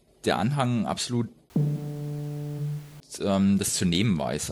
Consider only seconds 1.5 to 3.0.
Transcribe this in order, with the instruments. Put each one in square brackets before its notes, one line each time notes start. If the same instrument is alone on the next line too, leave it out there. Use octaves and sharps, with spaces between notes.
[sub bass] D3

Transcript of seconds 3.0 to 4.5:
ähm, das zu nehmen weiß.